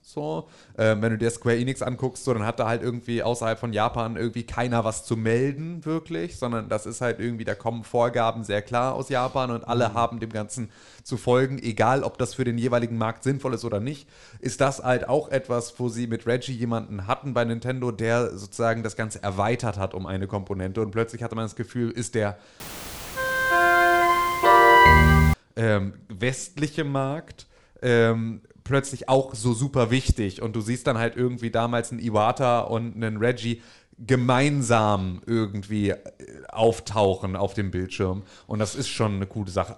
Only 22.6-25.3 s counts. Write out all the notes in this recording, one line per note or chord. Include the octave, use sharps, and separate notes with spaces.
C5
F4
C6
F4 G4 A#4 D5 B5
A#1 D#2 C7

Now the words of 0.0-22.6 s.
So, ähm, wenn du dir Square Enix anguckst, so, dann hat da halt irgendwie außerhalb von Japan irgendwie keiner was zu melden, wirklich, sondern das ist halt irgendwie, da kommen Vorgaben sehr klar aus Japan und alle haben dem Ganzen zu folgen, egal ob das für den jeweiligen Markt sinnvoll ist oder nicht, ist das halt auch etwas, wo sie mit Reggie jemanden hatten bei Nintendo, der sozusagen das Ganze erweitert hat um eine Komponente und plötzlich hatte man das Gefühl, ist der